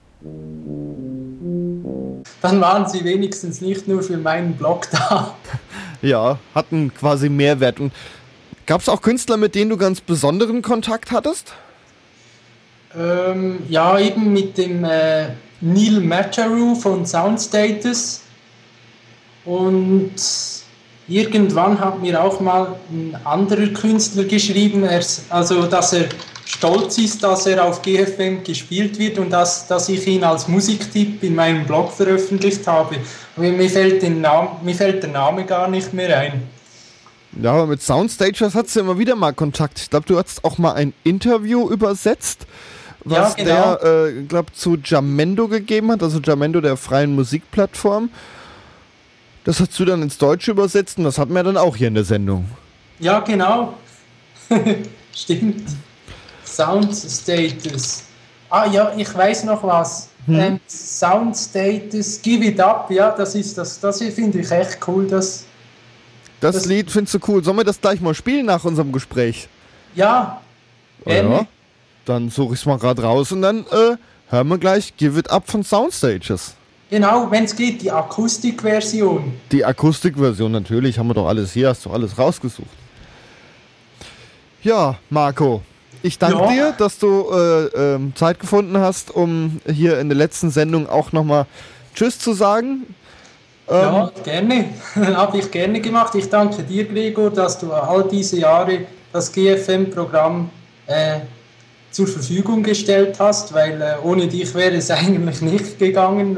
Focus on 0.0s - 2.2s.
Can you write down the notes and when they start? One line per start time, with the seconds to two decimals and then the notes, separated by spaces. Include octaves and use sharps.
0.22 D#2
0.63 D2
0.97 C3
1.41 F3
1.84 C2